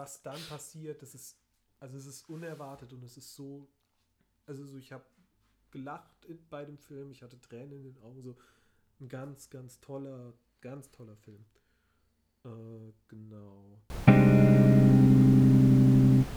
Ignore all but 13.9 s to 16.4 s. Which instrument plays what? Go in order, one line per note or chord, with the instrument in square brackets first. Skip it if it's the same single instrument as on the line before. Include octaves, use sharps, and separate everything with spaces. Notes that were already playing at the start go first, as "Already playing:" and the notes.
[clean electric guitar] C3 G3 G#3 C4 D4 D#4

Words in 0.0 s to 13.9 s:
was dann passiert, das ist, also es ist unerwartet und es ist so, also so, ich habe gelacht in- bei dem Film, ich hatte Tränen in den Augen, so ein ganz, ganz toller, ganz toller Film. Äh, genau.